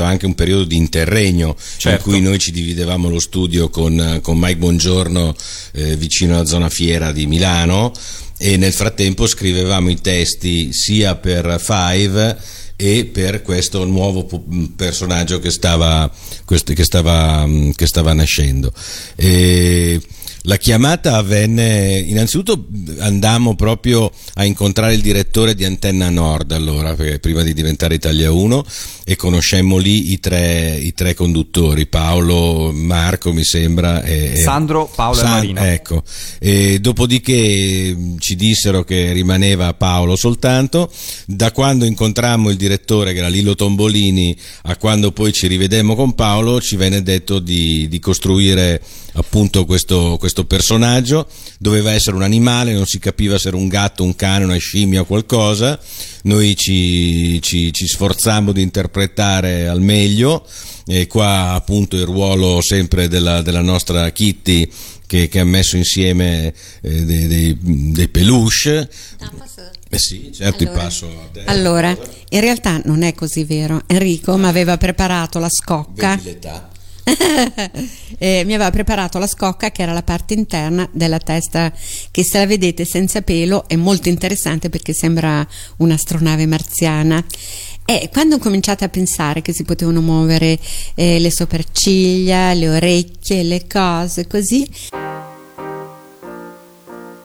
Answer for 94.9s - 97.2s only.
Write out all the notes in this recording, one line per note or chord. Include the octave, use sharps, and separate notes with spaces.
D#3 G3 C4 D#4 G4
D#3 G3 C4 D#4 G4
F3 A#3 D4
F3 A#3 D4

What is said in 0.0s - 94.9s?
anche un periodo di interregno Certo. in cui noi ci dividevamo lo studio con, con Mike Bongiorno eh, vicino alla zona fiera di Milano e nel frattempo scrivevamo i testi sia per Five e per questo nuovo pu- personaggio che stava, che stava, che stava nascendo. E la chiamata avvenne, innanzitutto andammo proprio a incontrare il direttore di Antenna Nord allora, prima di diventare Italia 1 e conoscemmo lì i tre, i tre conduttori, Paolo, Marco mi sembra e, Sandro, Paolo e Marino. Ecco, e dopodiché mh, ci dissero che rimaneva Paolo soltanto, da quando incontrammo il direttore che era Lillo Tombolini a quando poi ci rivedemmo con Paolo ci venne detto di, di costruire appunto questo, questo personaggio, doveva essere un animale, non si capiva se era un gatto, un cane, una scimmia o qualcosa, noi ci, ci, ci sforzammo di interpretare al meglio e qua appunto il ruolo sempre della, della nostra Kitty che, che ha messo insieme eh, dei, dei, dei peluche. Eh sì, certo, ti Allora, passo a te. Allora, in realtà non è così vero. Enrico mi aveva preparato la scocca. Vedi l'età? Eh, mi aveva preparato la scocca che era la parte interna della testa che se la vedete senza pelo è molto interessante perché sembra un'astronave marziana. E quando ho cominciato a pensare che si potevano muovere eh, le sopracciglia, le orecchie, le cose così